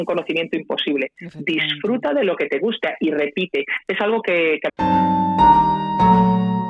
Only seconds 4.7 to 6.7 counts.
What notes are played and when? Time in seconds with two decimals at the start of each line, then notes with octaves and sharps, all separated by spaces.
4.79 G2 F#3 C4 D#4 A5
5.39 D#3 G3 D4 A#5
5.98 A#2 F#3 A3 A#5